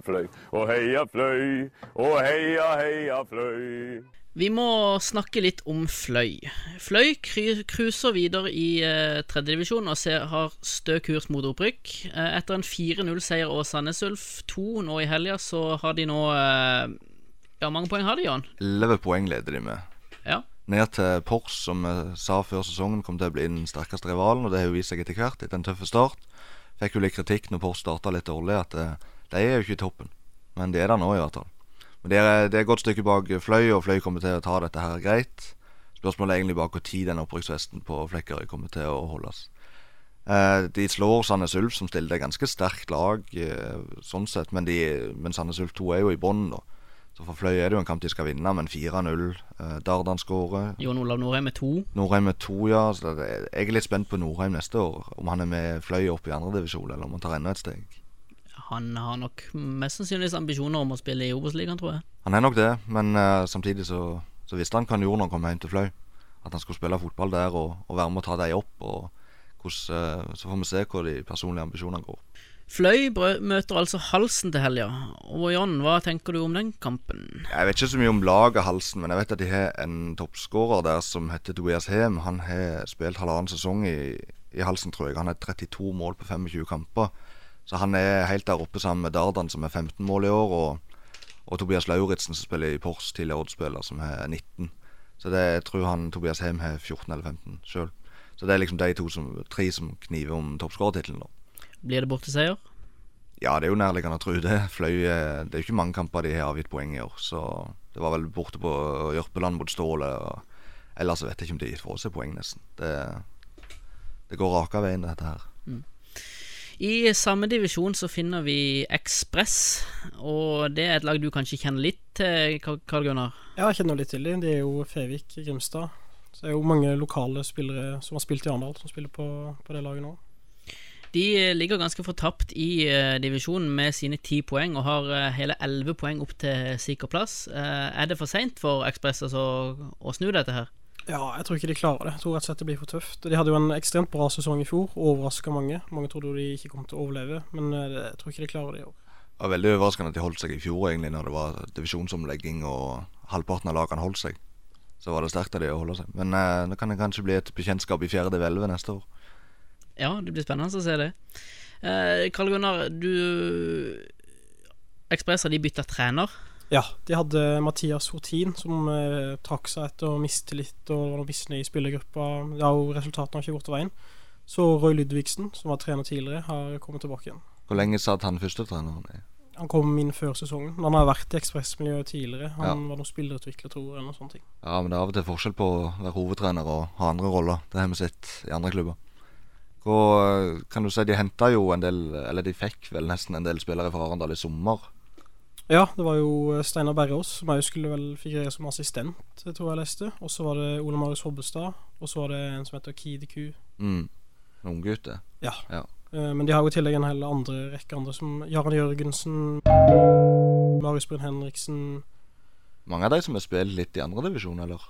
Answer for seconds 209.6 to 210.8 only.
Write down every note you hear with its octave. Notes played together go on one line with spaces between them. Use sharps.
F1 D#5 G5
D3 B4 F5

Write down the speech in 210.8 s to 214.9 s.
Marius Brun Henriksen Mange av de som har spilt litt i andredivisjon, eller?